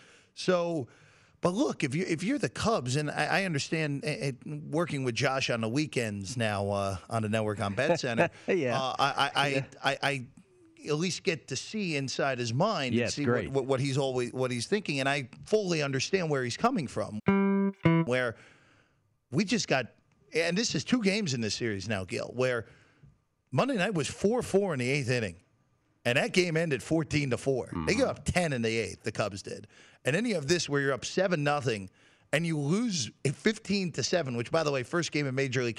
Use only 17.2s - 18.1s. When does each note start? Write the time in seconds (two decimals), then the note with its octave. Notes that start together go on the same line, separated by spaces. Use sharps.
17.28 G3
17.85 E3